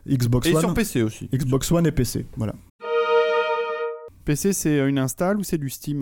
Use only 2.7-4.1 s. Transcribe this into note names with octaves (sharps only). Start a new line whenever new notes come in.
A#4 D#5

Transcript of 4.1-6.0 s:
PC, c'est une install ou c'est du Steam?